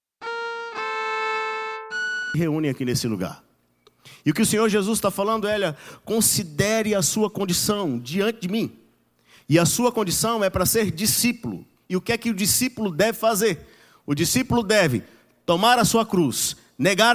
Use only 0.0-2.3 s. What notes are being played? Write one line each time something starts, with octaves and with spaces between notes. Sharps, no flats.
A#4
A4 C5
F#6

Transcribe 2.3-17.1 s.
reúnem aqui nesse lugar. E o que o Senhor Jesus está falando é: considere a sua condição diante de mim. E a sua condição é para ser discípulo. E o que é que o discípulo deve fazer? O discípulo deve tomar a sua cruz, negar